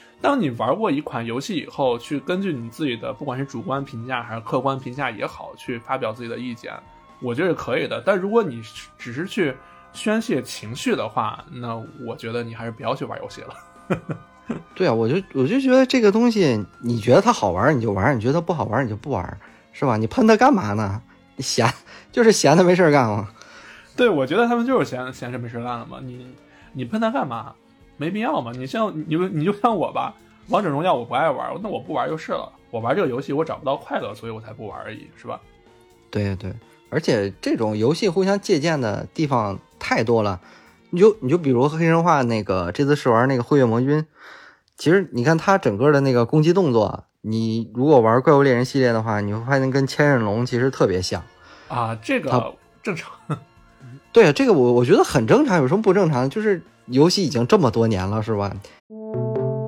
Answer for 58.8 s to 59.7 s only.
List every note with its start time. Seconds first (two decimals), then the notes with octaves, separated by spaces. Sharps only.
58.91 A3
59.14 B2
59.36 C3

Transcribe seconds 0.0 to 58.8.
当你玩过一款游戏以后，去根据你自己的不管是主观评价还是客观评价也好，去发表自己的意见，我觉得是可以的。但如果你只是去宣泄情绪的话，那我觉得你还是不要去玩游戏了。对啊，我就我就觉得这个东西，你觉得它好玩你就玩，你觉得它不好玩你就不玩，是吧？你喷它干嘛呢？你闲就是闲的没事儿干嘛。对，我觉得他们就是闲闲着没事干了嘛。你你喷它干嘛？没必要嘛。你像你们，你就像我吧，王者荣耀我不爱玩，那我不玩就是了。我玩这个游戏我找不到快乐，所以我才不玩而已，是吧？对对，而且这种游戏互相借鉴的地方太多了。你就你就比如黑神话那个这次试玩那个辉月魔君，其实你看它整个的那个攻击动作，你如果玩怪物猎人系列的话，你会发现跟千刃龙其实特别像。啊，这个 正常。对啊，这个我我觉得很正常，有什么不正常？就是游戏已经这么多年了，是吧？